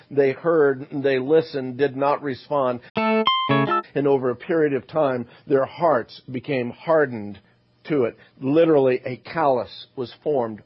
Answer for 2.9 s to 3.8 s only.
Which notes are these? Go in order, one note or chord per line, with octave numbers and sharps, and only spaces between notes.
A3 A4
C6
C#3 A3 C#5
G#3 F4 A5 E6